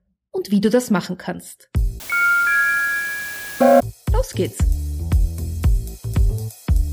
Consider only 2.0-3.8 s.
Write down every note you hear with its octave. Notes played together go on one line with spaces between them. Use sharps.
F6 C#7
G#6 D7
B3 C5 C#5 D#5 F5 G5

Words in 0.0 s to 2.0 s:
und wie du das machen kannst.